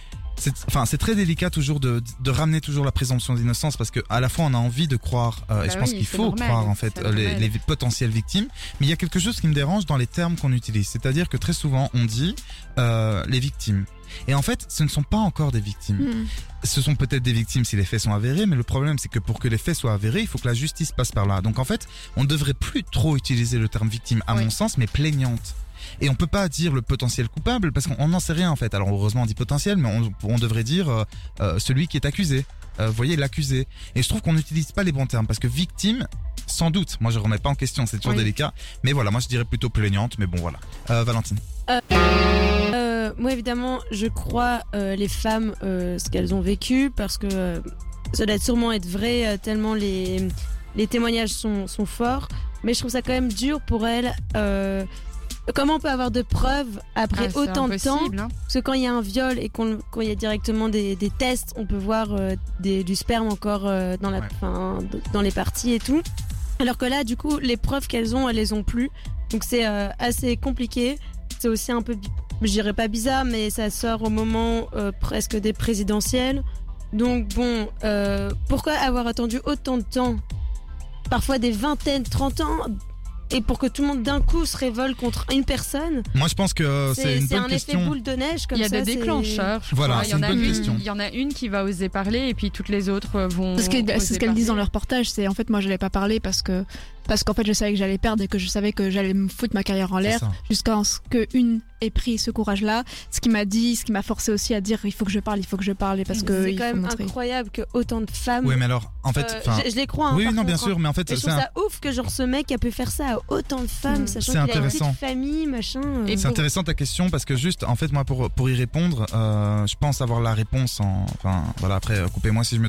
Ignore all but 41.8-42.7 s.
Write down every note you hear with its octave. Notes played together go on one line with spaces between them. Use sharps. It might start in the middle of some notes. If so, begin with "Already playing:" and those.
C#2 F3 F#3 G#3 F#4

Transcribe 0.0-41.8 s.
c'est enfin c'est très délicat toujours de, de ramener toujours la présomption d'innocence parce que à la fois on a envie de croire euh, et Bah je pense oui, qu'il faut normal, croire en fait les, les potentielles victimes mais il y a quelque chose qui me dérange dans les termes qu'on utilise c'est-à-dire que très souvent on dit euh, les victimes et en fait ce ne sont pas encore des victimes Mhm. ce sont peut-être des victimes si les faits sont avérés, mais le problème c'est que pour que les faits soient avérés, il faut que la justice passe par là. Donc en fait, on ne devrait plus trop utiliser le terme victime à Oui. mon sens, mais plaignante. Et on peut pas dire le potentiel coupable parce qu'on n'en sait rien en fait. Alors heureusement on dit potentiel, mais on, on devrait dire euh, euh, celui qui est accusé. Euh, vous voyez l'accusé. Et je trouve qu'on n'utilise pas les bons termes parce que victime, sans doute. Moi je remets pas en question, c'est toujours Oui. délicat. Mais voilà, moi je dirais plutôt plaignante. Mais bon voilà. Euh, Valentine.